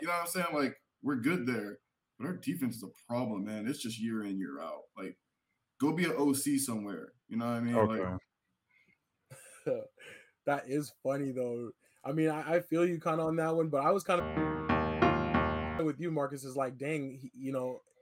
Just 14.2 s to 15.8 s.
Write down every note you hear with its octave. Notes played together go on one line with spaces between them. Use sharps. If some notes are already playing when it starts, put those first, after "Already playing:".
Already playing: D#2
D#3
D#2
D#2 F4
D#2